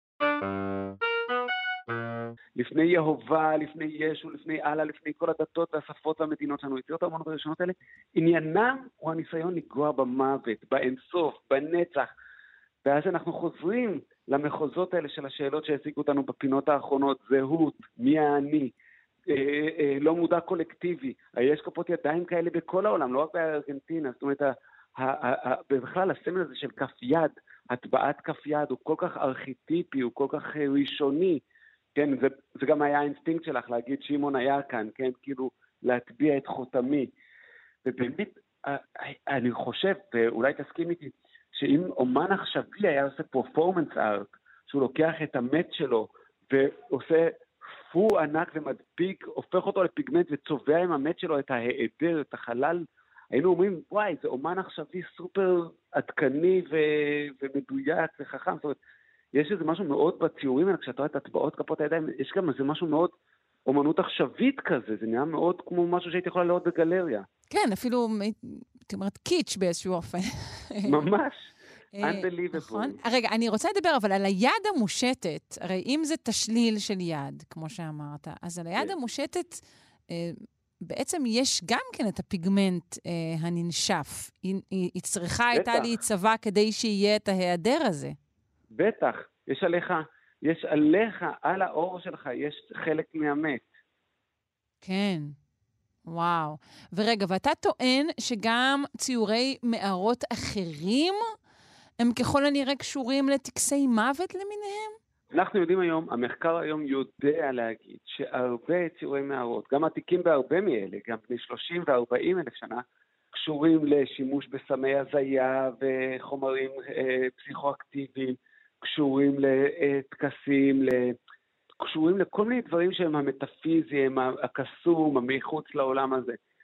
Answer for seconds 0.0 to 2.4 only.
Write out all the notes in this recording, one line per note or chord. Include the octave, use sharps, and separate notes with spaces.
D4
G2
A#4
B3
F#5
A#2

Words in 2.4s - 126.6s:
לפני יהובה, לפני ישו, לפני אללה, לפני כל הדתות והשפות והמדינות שלנו, יצירות האומנות הראשונות האלה, עניינם הוא הניסיון לגעת במוות, באינסוף, בנצח. ואז אנחנו חוזרים למחוזות האלה של השאלות שהעסיקו אותנו בפינות האחרונות, זהות, מי האני, לא מודע קולקטיבי. יש כפות ידיים כאלה בכל העולם, לא רק בארגנטינה. זאת אומרת, בכלל הסמל הזה של כף יד, הטבעת כף יד, הוא כל כך ארכיטיפי, הוא כל כך אה, ראשוני. כן, זה, זה גם היה האינסטינקט שלך להגיד שמעון היה כאן, כן, כאילו להטביע את חותמי. ובאמת, אני חושב, ואולי תסכים איתי, שאם אומן עכשווי היה עושה פרפורמנס ארט, שהוא לוקח את המת שלו ועושה פו ענק ומדביק, הופך אותו לפיגמנט וצובע עם המת שלו את ההיעדר, את החלל, היינו אומרים, וואי, זה אומן עכשווי סופר עדכני ו- ומדויק וחכם. זאת אומרת, יש איזה משהו מאוד בציורים האלה, כשאתה רואה את הטבעות כפות הידיים, יש גם איזה משהו מאוד אומנות עכשווית כזה, זה נראה מאוד כמו משהו שהייתי יכולה לראות בגלריה. כן, אפילו, הייתי אומרת, קיץ' באיזשהו אופן. ממש. אה, Unbelievable. נכון. רגע, אני רוצה לדבר אבל על היד המושטת. הרי אם זה תשליל של יד, כמו שאמרת, אז על היד כן. המושטת אה, בעצם יש גם כן את הפיגמנט אה, הננשף. היא, היא, היא צריכה הייתה. להיצבע כדי שיהיה את ההיעדר הזה. בטח, יש עליך, יש עליך, על האור שלך, יש חלק מהמת. כן. וואו. ורגע, ואתה טוען שגם ציורי מערות אחרים הם ככל הנראה קשורים לטקסי מוות למיניהם? אנחנו יודעים היום, המחקר היום יודע להגיד שהרבה ציורי מערות, גם עתיקים בהרבה מאלה, גם בני 30 ו-40 אלף שנה, קשורים לשימוש בסמי הזיה וחומרים אה, פסיכואקטיביים, קשורים לטקסים, ל... קשורים לכל מיני דברים שהם המטאפיזיים, הקסום, המחוץ לעולם הזה.